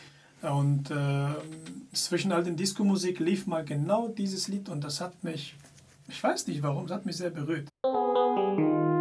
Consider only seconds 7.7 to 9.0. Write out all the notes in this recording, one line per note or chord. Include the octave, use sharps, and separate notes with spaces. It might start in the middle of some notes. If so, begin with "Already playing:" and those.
C4
B3 G#4
B3
G3
D#3 F4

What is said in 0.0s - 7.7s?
Und äh, zwischen all den Disco-Musik lief mal genau dieses Lied und das hat mich, ich weiß nicht warum, es hat mich sehr berührt.